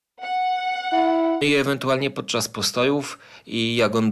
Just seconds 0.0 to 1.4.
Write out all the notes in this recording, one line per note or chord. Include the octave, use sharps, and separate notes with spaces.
F#5
E4